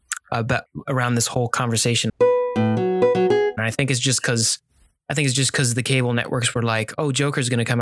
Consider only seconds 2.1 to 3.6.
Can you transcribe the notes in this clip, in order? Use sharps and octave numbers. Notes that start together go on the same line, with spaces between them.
B4
A2
F#3
B4
F#3
G#4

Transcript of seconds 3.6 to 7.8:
And i think it's just because i think it's just because the cable networks were like oh joker's going to come